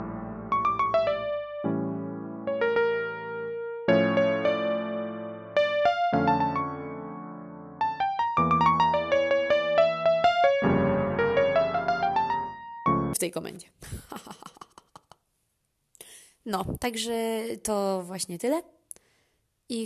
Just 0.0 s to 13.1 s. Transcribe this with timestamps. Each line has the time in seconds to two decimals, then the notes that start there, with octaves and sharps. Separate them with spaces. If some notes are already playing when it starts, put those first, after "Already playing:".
Already playing: A#1 A2 G3
0.52 C#6
0.65 D6
0.79 C#6
0.94 E5
1.07 D5
1.64 A2 E3 G3 C#4
2.47 C#5
2.61 A#4
2.76 A#4
3.88 A2 F3 A3 C#4 C#5
4.17 C#5
4.45 D5
5.57 D5
5.85 F5
6.12 F2 D3 A3 C#4 F5
6.27 A5
6.40 A5
6.56 C#6
7.81 A5
8.00 G5
8.19 A#5
8.37 E2 E3 A#3 D6
8.51 D6
8.61 A#5
8.66 C#6
8.80 A#5
8.94 D5
9.12 C#5
9.31 C#5
9.50 D5
9.78 E5
10.06 E5
10.24 F5
10.44 C#5
10.62 G1 F2 C#3 G3 A#3
11.19 A#4
11.37 C#5
11.56 E5
11.74 F5
11.88 F5
12.03 G5
12.16 A5
12.30 A#5
12.86 C#2 C#3 F3 A3 C#4 C#6